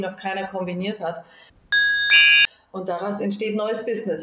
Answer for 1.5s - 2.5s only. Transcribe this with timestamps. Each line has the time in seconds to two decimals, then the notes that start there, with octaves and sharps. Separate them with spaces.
1.72 G#6
2.10 G#6 D7 D#7 F7 F#7